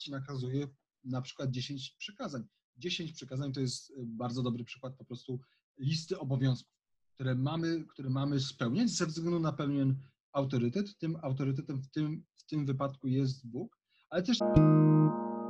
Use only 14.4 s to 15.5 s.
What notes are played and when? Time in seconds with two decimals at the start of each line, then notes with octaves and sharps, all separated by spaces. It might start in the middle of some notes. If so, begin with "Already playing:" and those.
Already playing: A#2 G#3 D#4
14.56 D#3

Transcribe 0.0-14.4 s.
ci nakazuje na przykład 10 przykazań. 10 przykazań to jest bardzo dobry przykład po prostu listy obowiązków, które mamy, które mamy spełniać ze względu na pewien autorytet. Tym autorytetem w tym, w tym wypadku jest Bóg, ale też